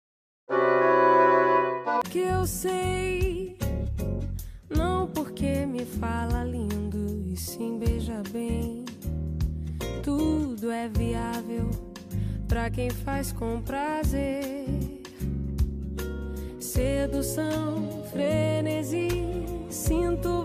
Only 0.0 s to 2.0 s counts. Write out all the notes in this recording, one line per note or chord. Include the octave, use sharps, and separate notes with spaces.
C3 C#4 F#4 B4 D5
E4 C#5
A#3 D4 B4